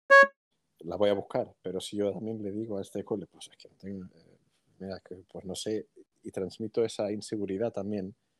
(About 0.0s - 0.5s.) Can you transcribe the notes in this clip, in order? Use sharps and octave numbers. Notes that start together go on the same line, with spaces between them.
C#5